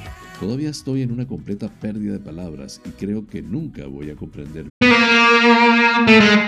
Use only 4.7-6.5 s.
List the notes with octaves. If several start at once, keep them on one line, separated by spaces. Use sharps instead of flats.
B3
A#3
A3
G#3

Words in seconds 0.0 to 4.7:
Todavía estoy en una completa pérdida de palabras y creo que nunca voy a comprender